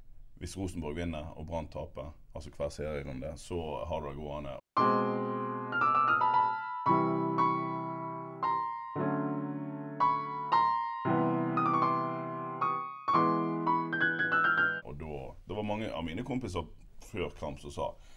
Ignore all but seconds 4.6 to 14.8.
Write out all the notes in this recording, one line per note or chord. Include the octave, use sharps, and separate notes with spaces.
B2 G#3 C4 C6 D6
F6
D6 E6
D6 E6
D#6 F6
A5 B5
A5 B5
C3 E3 G3 B5 C#6
B5 C#6
A#5 C6
D3 F#3 A3 C#4
B5 C#6
A#5 C6
C3 E3 G3 B3
D#6
D6
C#6
C6 D6
C#6 D#6
C#6
E3 G#3 B3 C6 D6
B5 C#6
G6
F#6 G#6
F#6 G#6
E6 F#6
F6 G6
F6 G6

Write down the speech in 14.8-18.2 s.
Og da Det var mange av mine kompiser før kamp som sa